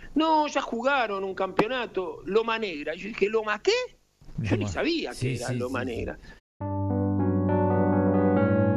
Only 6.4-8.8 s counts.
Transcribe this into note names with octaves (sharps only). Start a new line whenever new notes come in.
G2 D4
G2 B3
F#3 C#4
F#3 D4
B3
G2
C#4
G2
B3
A2 C#4